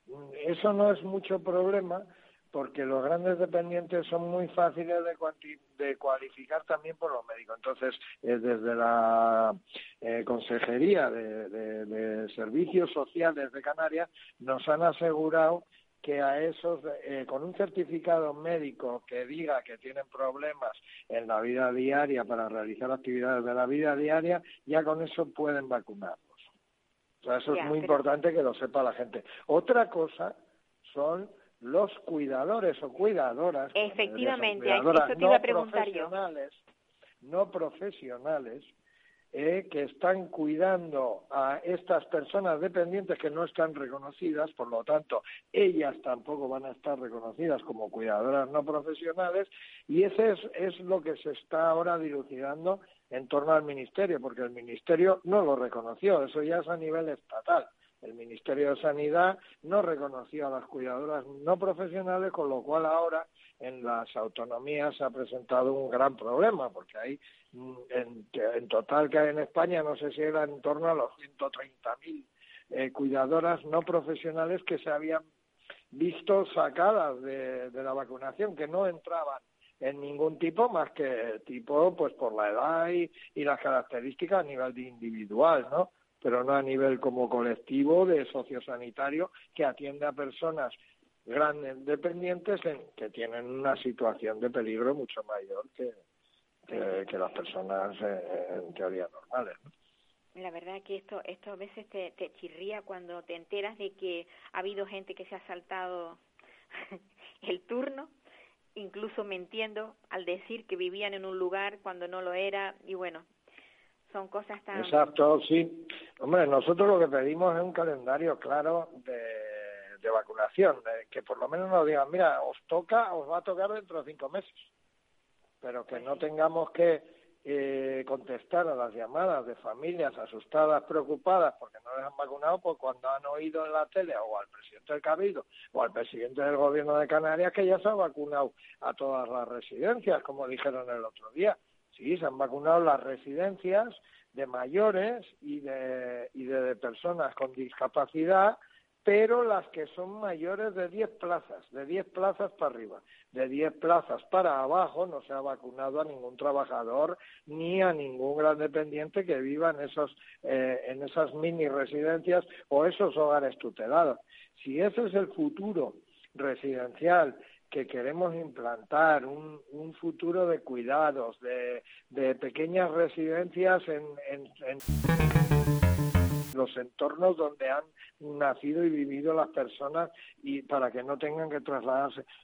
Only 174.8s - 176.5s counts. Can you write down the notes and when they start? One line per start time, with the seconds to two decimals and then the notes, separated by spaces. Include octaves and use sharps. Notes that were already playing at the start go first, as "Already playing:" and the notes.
174.88 D2
175.04 C#3
175.09 E3
175.19 D2 D#3
175.35 D3 E3
175.51 D2 D3
175.67 D3
175.82 F2
175.98 D3
176.14 F2
176.30 D3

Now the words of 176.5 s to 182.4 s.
los entornos donde han nacido y vivido las personas y para que no tengan que trasladarse.